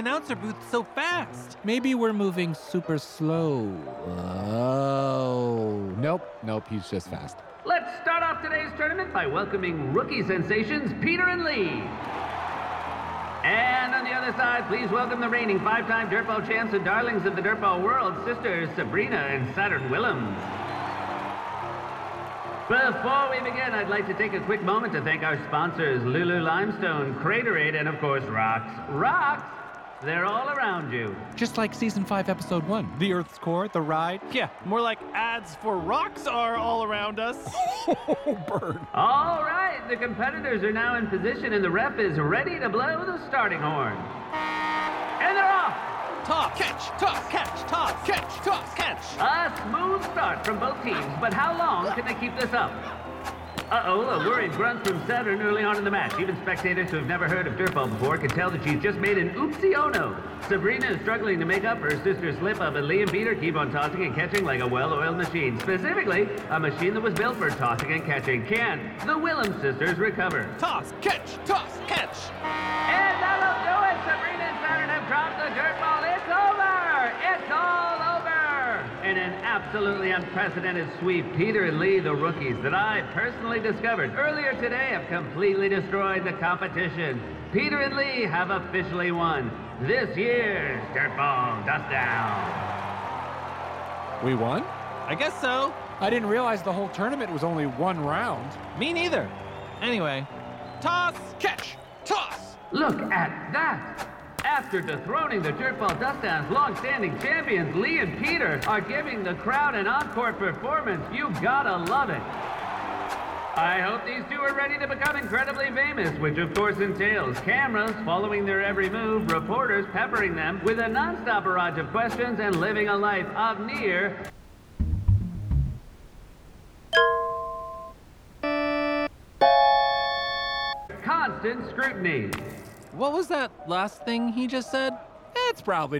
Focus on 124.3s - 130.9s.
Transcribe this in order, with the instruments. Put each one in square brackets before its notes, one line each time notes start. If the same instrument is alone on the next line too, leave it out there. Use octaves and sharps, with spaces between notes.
[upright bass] D#2
G2
G2
F3
G#2
C#2
E1
[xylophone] A#4 G#6 G7 [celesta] E5 C6
[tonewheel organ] D4 D5 E5
[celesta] C#5 E5 F5 [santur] G#5 [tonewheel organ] C#6 A6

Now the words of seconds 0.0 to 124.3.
announcer booth so fast? Maybe we're moving super slow. Oh. Nope, nope, he's just fast. Let's start off today's tournament by welcoming rookie sensations Peter and Lee. And on the other side, please welcome the reigning five-time Dirtball champs and darlings of the Dirtball world, sisters Sabrina and Saturn Williams. Before we begin, I'd like to take a quick moment to thank our sponsors, Lulu Limestone, Craterade, and of course, Rocks. Rocks! They're all around you. Just like season 5, episode 1 The Earth's Core, The Ride. Yeah, more like ads for rocks are all around us. Oh, Burn. All right, the competitors are now in position, and the ref is ready to blow the starting horn. And they're off! Toss, catch, toss, catch, toss, catch, toss, catch. A smooth start from both teams, but how long can they keep this up? Uh-oh, a worried grunt from Saturn early on in the match. Even spectators who have never heard of Dirtball before can tell that she's just made an oopsie oh no. Sabrina is struggling to make up for her sister's slip up, and Lee and Peter keep on tossing and catching like a well-oiled machine. Specifically, a machine that was built for tossing and catching. Can the Williams sisters recover? Toss, catch, toss, catch. And the dirt ball. It's over! It's all over! In an absolutely unprecedented sweep, Peter and Lee, the rookies that I personally discovered earlier today, have completely destroyed the competition. Peter and Lee have officially won this year's Dirt Ball Dust Down. We won? I guess so. I didn't realize the whole tournament was only one round. Me neither. Anyway, toss, catch, toss. Look at that! After dethroning the Dirtball Dustdown's long-standing champions, Lee and Peter are giving the crowd an encore performance. You gotta love it. I hope these two are ready to become incredibly famous, which of course entails cameras following their every move, reporters peppering them with a nonstop barrage of questions, and living a life of near